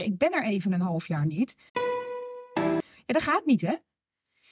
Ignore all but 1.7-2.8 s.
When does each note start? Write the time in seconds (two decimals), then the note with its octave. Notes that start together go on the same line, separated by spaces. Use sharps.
1.76 B4
2.57 E2 G3 E4 A5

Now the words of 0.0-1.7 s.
Ik ben er even een half jaar niet.